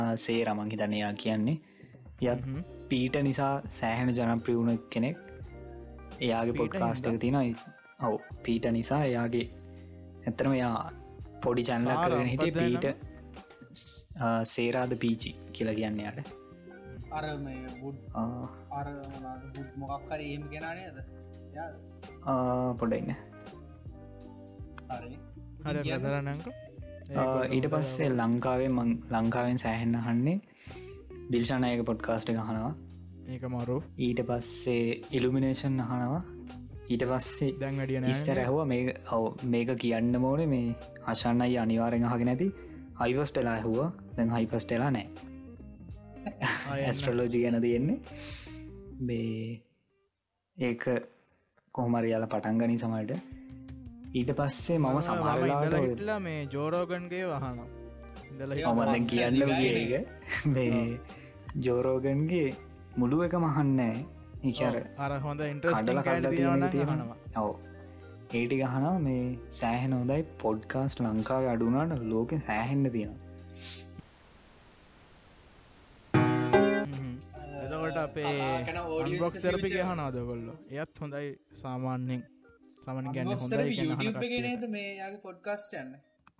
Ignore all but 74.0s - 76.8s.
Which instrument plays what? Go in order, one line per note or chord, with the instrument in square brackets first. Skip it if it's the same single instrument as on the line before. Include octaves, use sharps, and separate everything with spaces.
[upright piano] B2 [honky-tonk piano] D#3
[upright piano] G#3 C#4 [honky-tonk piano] G4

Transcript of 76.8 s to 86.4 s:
එතකොට අපේ බොක්ස් තරපි ගහනාද කොල්ලො එයත් හොඳයි සාමාන්‍යෙන් සමන ගැන්න හොඳ නේද මේ යාගේ පොඩ්කාස්ට යන්න?